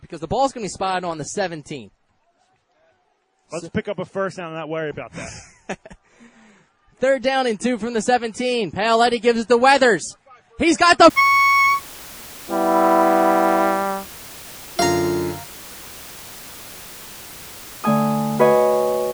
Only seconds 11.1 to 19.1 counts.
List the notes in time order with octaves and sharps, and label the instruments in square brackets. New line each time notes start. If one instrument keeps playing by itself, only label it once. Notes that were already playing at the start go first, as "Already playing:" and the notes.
[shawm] C#6
[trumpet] G3 [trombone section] B3 E4
[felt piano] F#2 D3 [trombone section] F4 [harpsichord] F5 A#5
[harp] D3 A3 G#5 D#6
F#4 B4 C#5 D#5 G#5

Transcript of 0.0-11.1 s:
because the ball's going to be spotted on the 17. Let's pick up a first down and not worry about that. Third down and two from the 17. Paoletti gives it to Weathers. He's got the